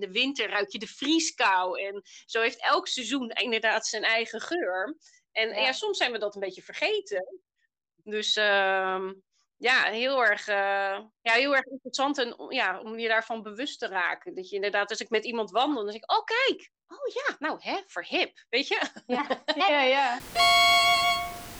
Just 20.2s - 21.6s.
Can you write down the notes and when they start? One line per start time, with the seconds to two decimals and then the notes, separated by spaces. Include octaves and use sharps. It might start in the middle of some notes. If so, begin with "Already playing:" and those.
20.36 F5 C#6